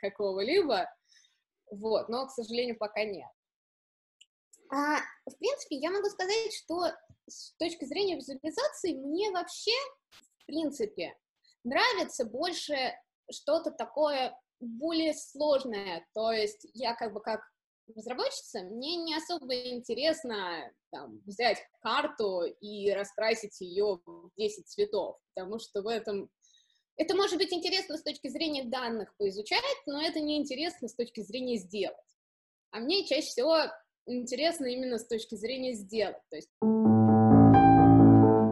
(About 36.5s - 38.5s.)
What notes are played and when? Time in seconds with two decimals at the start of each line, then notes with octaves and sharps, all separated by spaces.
36.62 A3
36.85 A2
37.08 A2
37.30 A1
37.54 A1 G5
37.77 A1
37.99 A2
38.23 A3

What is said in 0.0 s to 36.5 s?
какого-либо. Вот, но, к сожалению, пока нет. А, в принципе, я могу сказать, что с точки зрения визуализации мне вообще, в принципе, нравится больше что-то такое более сложное. То есть я как бы как разработчица, мне не особо интересно там, взять карту и раскрасить ее в 10 цветов, потому что в этом это может быть интересно с точки зрения данных поизучать, но это не интересно с точки зрения сделать. А мне чаще всего интересно именно с точки зрения сделать. То есть